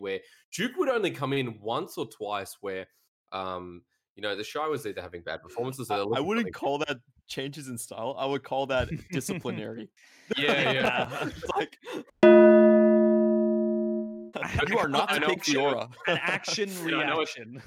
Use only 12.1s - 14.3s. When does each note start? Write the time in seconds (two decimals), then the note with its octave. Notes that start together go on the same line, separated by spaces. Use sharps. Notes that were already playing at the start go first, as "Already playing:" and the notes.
12.23 A3 F4 D#5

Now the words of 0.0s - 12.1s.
where Duke would only come in once or twice, where um, you know, TheShy was either having bad performances. I, I wouldn't call that changes in style. I would call that disciplinary. yeah, yeah. like